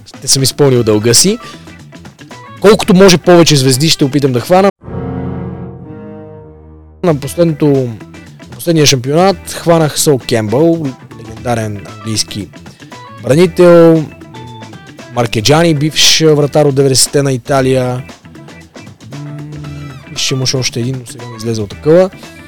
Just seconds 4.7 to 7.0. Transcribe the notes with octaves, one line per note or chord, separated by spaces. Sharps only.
A#1 F2 C3 E3 F#3 A#3
G#2 D#3
D#2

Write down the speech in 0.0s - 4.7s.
Ще съм изпълнил дълга си. Колкото може повече звезди ще опитам да хвана.